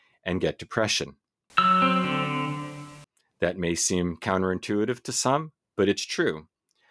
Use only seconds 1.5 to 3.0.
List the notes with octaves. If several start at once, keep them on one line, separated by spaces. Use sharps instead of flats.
F#3 E6
C4
D3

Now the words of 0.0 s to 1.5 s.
and get depression.